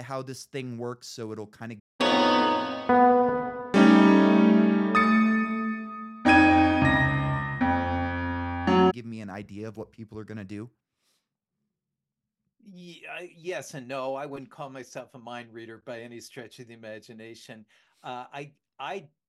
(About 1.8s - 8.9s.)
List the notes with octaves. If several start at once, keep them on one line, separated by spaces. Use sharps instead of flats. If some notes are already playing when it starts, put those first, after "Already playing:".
F2 A2 B3 D#4 C#5
B3
G3 A3 C#4 D#4
D#6 A6 C#7
F2 D#4 G5 G#6 D#7
C#2 A#6
F2
F#3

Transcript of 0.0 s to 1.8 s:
of how this thing works so it'll kind of